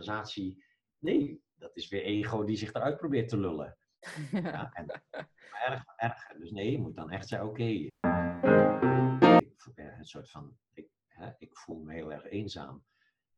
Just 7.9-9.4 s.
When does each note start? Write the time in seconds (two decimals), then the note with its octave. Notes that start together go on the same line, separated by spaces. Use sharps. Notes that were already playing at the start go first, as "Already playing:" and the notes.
8.04 F2
8.43 D#3 G#3 C4
8.82 C3
9.22 F3 A#3 D#4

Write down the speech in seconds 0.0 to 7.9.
sensatie. Nee, dat is weer ego die zich eruit probeert te lullen. Ja, en, erg, erg. Dus nee, je moet dan echt zeggen, oké,